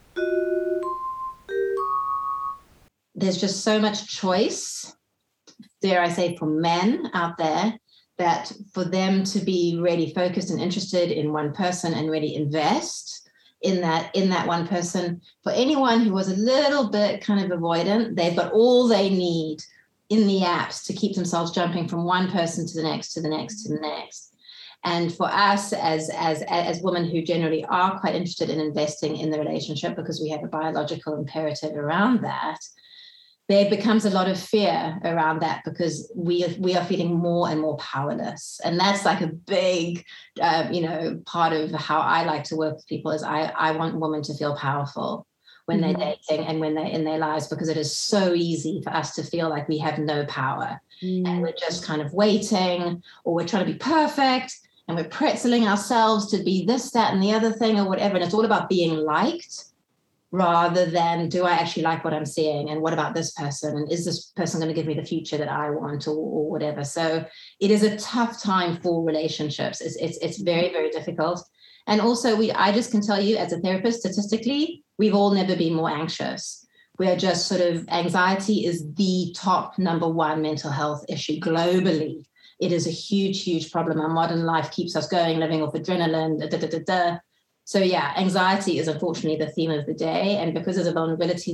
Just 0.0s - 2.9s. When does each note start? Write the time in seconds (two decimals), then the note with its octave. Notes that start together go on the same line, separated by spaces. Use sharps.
0.16 F4 F#4 D#5
0.83 C6
1.49 G4 A#4
1.77 C#6 D#6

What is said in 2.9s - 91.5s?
there's just so much choice, dare I say, for men out there that for them to be really focused and interested in one person and really invest in that in that one person for anyone who was a little bit kind of avoidant they've got all they need in the apps to keep themselves jumping from one person to the next to the next to the next and for us as as as women who generally are quite interested in investing in the relationship because we have a biological imperative around that there becomes a lot of fear around that because we are, we are feeling more and more powerless and that's like a big uh, you know part of how i like to work with people is i i want women to feel powerful when mm-hmm. they're dating and when they're in their lives because it is so easy for us to feel like we have no power mm. and we're just kind of waiting or we're trying to be perfect and we're pretzeling ourselves to be this that and the other thing or whatever. And it's all about being liked rather than do I actually like what I'm seeing? And what about this person? And is this person going to give me the future that I want or, or whatever? So it is a tough time for relationships. It's, it's it's very very difficult. And also we I just can tell you as a therapist statistically we've all never been more anxious. We are just sort of anxiety is the top number one mental health issue globally. It is a huge, huge problem. Our modern life keeps us going, living off adrenaline. Da, da, da, da. So yeah, anxiety is unfortunately the theme of the day, and because of the vulnerability